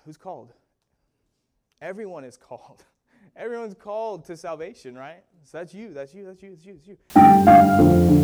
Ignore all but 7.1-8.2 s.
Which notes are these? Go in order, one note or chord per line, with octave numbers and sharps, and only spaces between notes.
G2 D3 G5
G2 D3 F5
F2 D3
D3